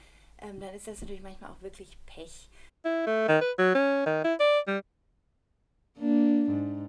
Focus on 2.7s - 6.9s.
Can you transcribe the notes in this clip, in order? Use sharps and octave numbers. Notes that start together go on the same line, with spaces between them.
E4
A3
D#3
B4
F#3
C#4
D#3
E4
D5
G3
A#3 D4
G#2